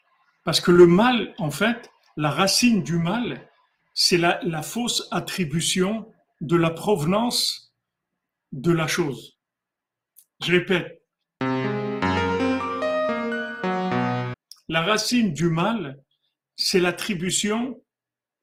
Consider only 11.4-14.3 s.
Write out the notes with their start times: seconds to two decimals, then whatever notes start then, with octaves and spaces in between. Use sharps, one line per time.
11.41 C3
11.64 G#3
12.02 F#2
12.17 A#4
12.40 C4
12.60 D6
12.82 D#5
13.09 A#3
13.32 F#6
13.63 F#3
13.91 B2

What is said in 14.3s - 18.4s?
la racine du mal, c'est l'attribution